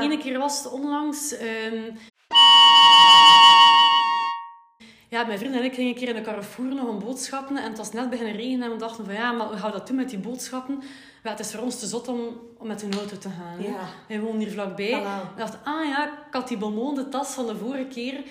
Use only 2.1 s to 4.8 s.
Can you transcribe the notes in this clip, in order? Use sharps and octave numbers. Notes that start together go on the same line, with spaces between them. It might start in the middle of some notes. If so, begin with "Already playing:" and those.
A#5 C#6 F#7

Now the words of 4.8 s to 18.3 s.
ja, mijn vriend en ik gingen een keer in de Carrefour nog een boodschappen. En het was net beginnen regenen. En we dachten van, ja, maar hoe gaan we dat doen met die boodschappen? Ja, het is voor ons te zot om, om met een auto te gaan. Ja. Wij wonen hier vlakbij. Ik dacht, ah ja, ik had die bonbon, tas van de vorige keer,